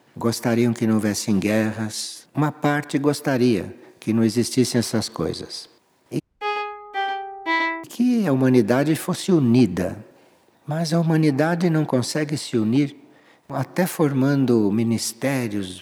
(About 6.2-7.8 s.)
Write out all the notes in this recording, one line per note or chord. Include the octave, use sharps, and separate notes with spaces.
G#4
G4
E4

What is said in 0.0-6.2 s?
Gostariam que não houvessem guerras. Uma parte gostaria que não existissem essas coisas. E